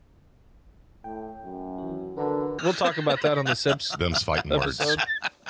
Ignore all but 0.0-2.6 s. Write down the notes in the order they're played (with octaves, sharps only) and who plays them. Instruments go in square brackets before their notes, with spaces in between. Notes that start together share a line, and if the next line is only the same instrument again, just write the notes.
[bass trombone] A2 [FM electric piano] G5
[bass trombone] F#2
[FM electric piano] E3 F#4
[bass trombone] D3 [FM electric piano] A#4 B4 A#5